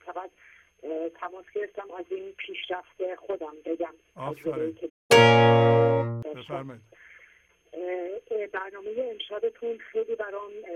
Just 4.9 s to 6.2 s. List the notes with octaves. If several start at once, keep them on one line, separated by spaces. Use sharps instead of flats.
A#2 A#3 C#4 A#4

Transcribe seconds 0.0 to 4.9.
فقط تماس گرفتم. از این پیشرفت خودم بگم. آفرین.